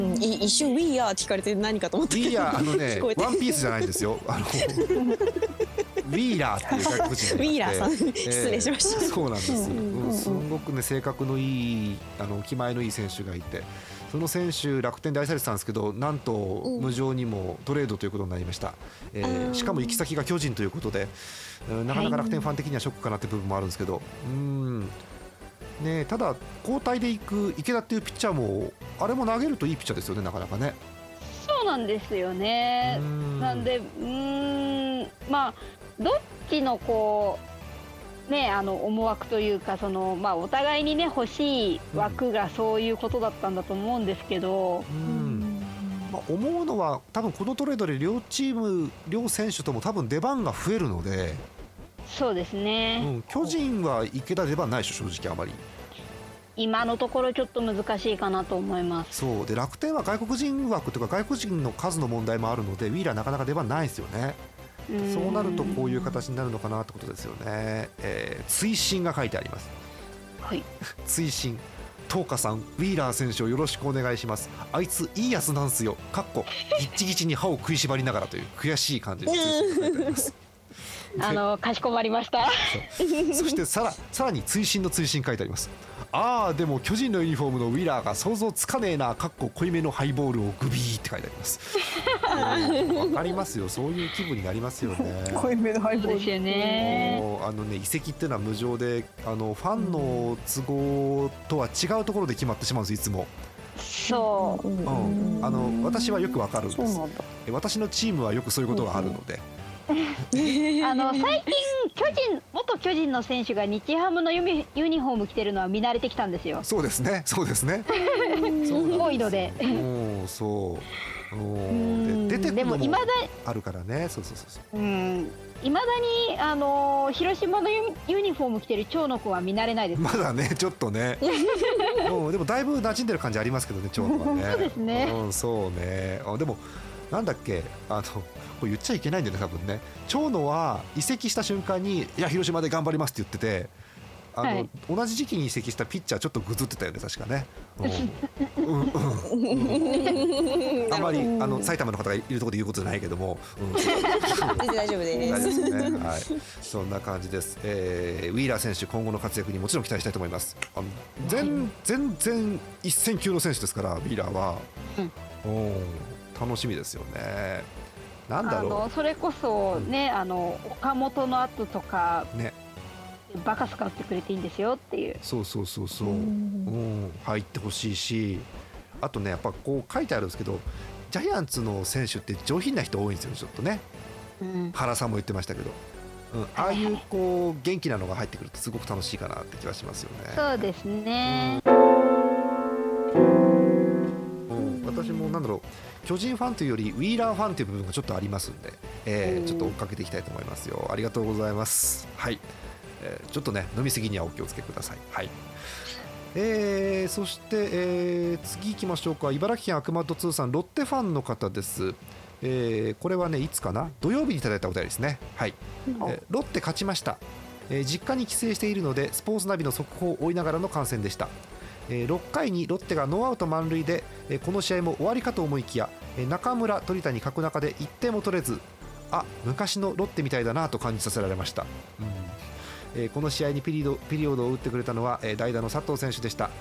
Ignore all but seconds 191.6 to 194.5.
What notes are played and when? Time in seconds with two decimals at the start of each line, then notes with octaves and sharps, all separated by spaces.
191.66 B3 C4 F4 A4 C#5 A5
193.15 E3 F#3 B3 C4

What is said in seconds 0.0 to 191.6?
うん、い一瞬「ウィーアー」って聞かれて何かと思ったウけど。ィーラーあ ワンピースじゃないんですよ。あのウィーラーっていう外国人ウィーラーさん、失礼しました、そうなんです、うんうんうんうん。すんごくね性格のいいあの気前のいい選手がいて。その選手楽天で愛されてたんですけどなんとうん無情にもトレードということになりました、えー。しかも行き先が巨人ということで、うんなかなか楽天ファン的にはショックかなって部分もあるんですけど、うん。ね、ただ交代でいく池田っていうピッチャーもあれも投げるといいピッチャーですよねなかなかね。そうなんですよね。う。ん。なんでうーんまあどっちのこうねあの思惑というかそのまあお互いにね欲しい枠がそういうことだったんだと思うんですけど、うん。まあ、思うのは多分このトレードで両チーム両選手とも多分出番が増えるので、そうですうね。ん、巨人は池田出番ないでしょ正直あまり。今のところちょっと難しいかなと思います。そう。で楽天は外国人枠というか外国人の数の問題もあるのでウィーラーなかなか出番ないですよね。んそうなるとこういう形になるのかなってことですよね、えー追伸が書いてあります。はい。追伸。東花さんウィーラー選手をよろしくお願いします。あいついいやつなんすよ。かっこギッチギチに歯を食いしばりながらという悔しい感じで書いてあります。あのかしこまりました。そしてさらさらに追伸の追伸書いてあります。ああでも巨人のユニフォームのウィーラーが想像つかねえな。かっこ濃いめのハイボールをグビーって書いてあります。うん。わかりますよ。そういう気分になりますよね。濃いめのハイボールですよね。あのね移籍っていうのは無情であのファンの都合とは違うところで決まってしまうんですいつも、そう。うん、あの私はよくわかるんです。私のチームはよくそういうことがあるので、あの最近巨人元巨人の選手が日ハムのユニユニフォーム着てるのは見慣れてきたんですよ。そうですね。そうですね。そうなん多いので。うんそう。ううん。んで出てくるのもでもいまだあるからね。そうそうそうそう。うん。いまだにあの広島のユニフォーム着てる長野君は見慣れないです。まだねちょっとね、うん、でもだいぶ馴染んでる感じありますけどね長野はね。そうですね。うん、そうね。あでもなんだっけあのこれ言っちゃいけないんだよね多分ね。長野は移籍した瞬間に「いや広島で頑張ります」って言っててあの、はい。同じ時期に移籍したピッチャーちょっとぐずってたよね確かね、あんまりあの埼玉の方がいるところで言うことじゃないけども、うん、大丈夫大です。丈夫です。ね。はい、そんな感じです。えー、ウィーラー選手今後の活躍にもちろん期待したいと思います。あの全全然一戦級の選手ですからウィーラーは、うん、楽しみですよね。なんだあろのそれこそねあの岡本の後とかうね。バカスカ打ってくれていいんですよっていう。そうそうそうそう。うん、入ってほしいし、あとねやっぱこう書いてあるんですけど。ジャイアンツの選手って上品な人多いんですよねちょっとねうん。原さんも言ってましたけど、うん、ああいうこう元気なのが入ってくるとすごく楽しいかなって気がしますよね。そうですね。